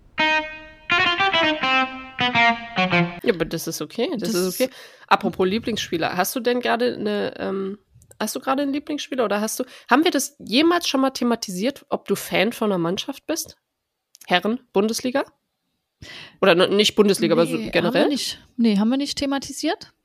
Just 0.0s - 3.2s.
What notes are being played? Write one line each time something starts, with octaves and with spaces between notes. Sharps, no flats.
D#4
F4
F#4
F4
G4
E4
D#4
C4
B3
A#3
F#3
F3